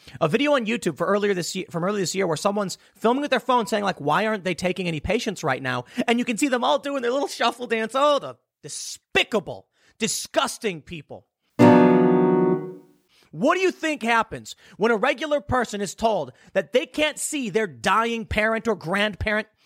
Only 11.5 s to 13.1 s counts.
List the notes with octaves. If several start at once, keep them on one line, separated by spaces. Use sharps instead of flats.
D#3 F3 F#3 B3 D4